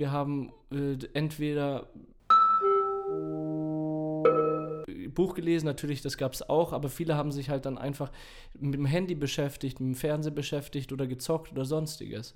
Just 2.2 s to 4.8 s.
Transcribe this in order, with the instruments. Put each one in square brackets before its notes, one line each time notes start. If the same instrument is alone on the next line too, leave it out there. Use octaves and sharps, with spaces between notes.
[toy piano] E6
[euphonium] G4
D#3
[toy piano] A#4